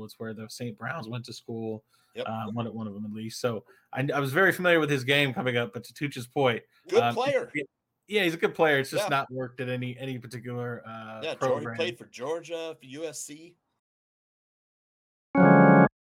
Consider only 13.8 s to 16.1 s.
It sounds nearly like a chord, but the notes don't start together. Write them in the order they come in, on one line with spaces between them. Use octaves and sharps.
C#4 F#3 F3 D3 G#3